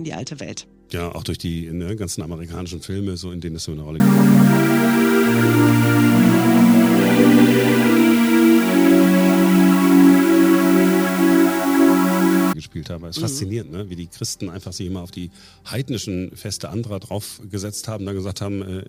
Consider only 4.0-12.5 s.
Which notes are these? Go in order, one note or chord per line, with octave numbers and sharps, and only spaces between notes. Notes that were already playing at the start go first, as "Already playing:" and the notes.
Already playing: C#3 G3 A#3
A#3 E4 G4 A#4
A#2 A#3 D4 A#4
B2 F#3 A#3 E4
B2 A#3 D4 G4 B4
A#3 E4 A#4
F#3 C#4 E4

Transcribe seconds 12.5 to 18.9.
gespielt hat. Es ist mhm. faszinierend, ne? wie die Christen einfach sich immer auf die heidnischen Feste anderer draufgesetzt haben, dann gesagt haben, äh,